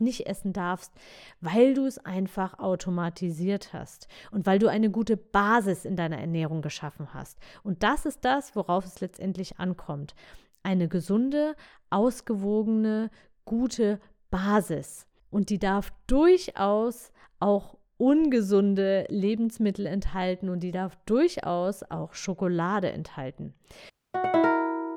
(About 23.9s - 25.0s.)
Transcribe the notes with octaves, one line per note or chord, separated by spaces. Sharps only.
F#4
F#5
E4
A#4